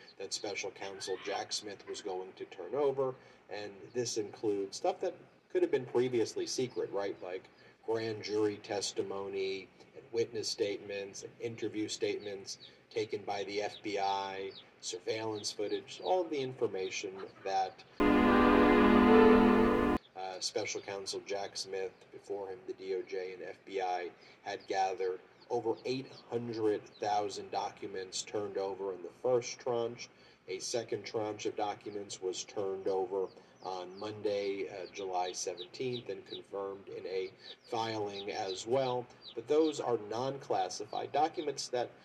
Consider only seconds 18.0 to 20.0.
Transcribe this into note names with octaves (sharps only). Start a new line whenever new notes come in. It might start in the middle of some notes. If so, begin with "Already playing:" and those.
Already playing: G#3 B3 D4 F4
G4
G#4
A4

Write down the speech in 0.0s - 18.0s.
that special counsel Jack Smith was going to turn over. And this includes stuff that could have been previously secret, right? Like grand jury testimony and witness statements and interview statements taken by the FBI, surveillance footage, all of the information that